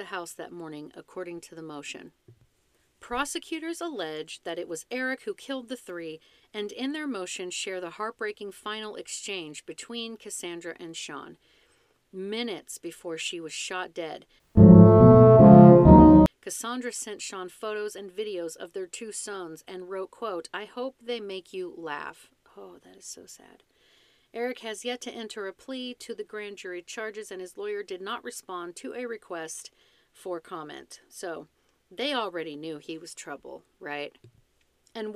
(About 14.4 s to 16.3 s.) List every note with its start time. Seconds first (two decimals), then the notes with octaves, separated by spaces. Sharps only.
14.57 G#2 F3 F#3 A3
15.00 B2
15.39 C#3 F3 G#3
15.85 D#2 F#3 A#3 D#4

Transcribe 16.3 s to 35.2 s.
Cassandra sent Sean photos and videos of their two sons and wrote, quote, I hope they make you laugh. Oh, that is so sad. Eric has yet to enter a plea to the grand jury charges, and his lawyer did not respond to a request for comment. So they already knew he was trouble, right? And